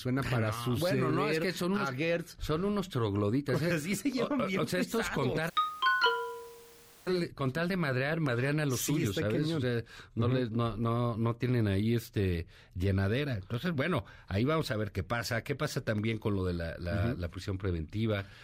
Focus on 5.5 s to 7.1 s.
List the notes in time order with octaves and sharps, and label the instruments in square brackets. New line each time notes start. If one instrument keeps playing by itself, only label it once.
[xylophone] D#6
C6 F#6
A#4 B5 F6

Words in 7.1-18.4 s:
tal, con tal de madrear, madrean a los Sí, suyos, ¿sabes? O sea, no, les- no, no, no tienen ahí este llenadera. Entonces, bueno, ahí vamos a ver qué pasa. ¿Qué pasa también con lo de la, la, la prisión preventiva?